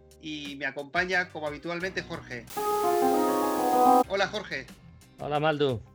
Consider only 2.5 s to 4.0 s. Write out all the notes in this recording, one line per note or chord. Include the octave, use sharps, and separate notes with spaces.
G#4
A4
F4
C4
D#4
C#5
G#5
B3
B3
C4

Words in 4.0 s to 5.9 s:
Hola Jorge. Hola Maldu.